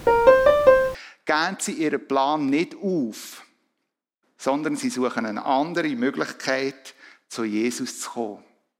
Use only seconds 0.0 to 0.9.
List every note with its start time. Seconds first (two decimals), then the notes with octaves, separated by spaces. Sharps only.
0.07 A#4
0.27 C5
0.46 D5
0.67 C5